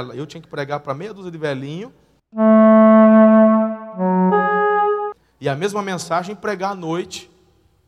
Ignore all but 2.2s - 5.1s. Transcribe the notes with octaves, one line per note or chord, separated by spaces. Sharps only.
A3
F#3
G#4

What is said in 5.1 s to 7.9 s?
e a mesma mensagem pregar à noite